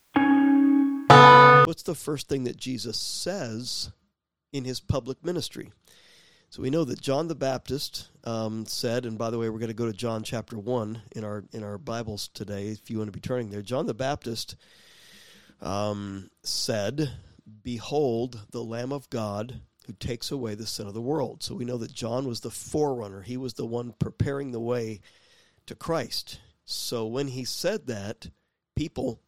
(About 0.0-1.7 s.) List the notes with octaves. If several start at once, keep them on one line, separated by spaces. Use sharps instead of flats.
C#4 D#4 G#5
C#3 B3 A4